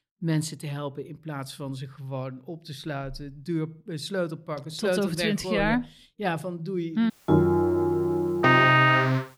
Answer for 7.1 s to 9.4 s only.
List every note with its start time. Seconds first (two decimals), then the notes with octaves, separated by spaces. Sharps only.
7.28 F#2 D#3 F4
8.44 C3 D#4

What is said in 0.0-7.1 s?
mensen te helpen in plaats van ze gewoon op te sluiten, deur, eh, sleutel pakken, Tot sleutel over 20 weggooien. jaar. Ja, van doei, Mhm.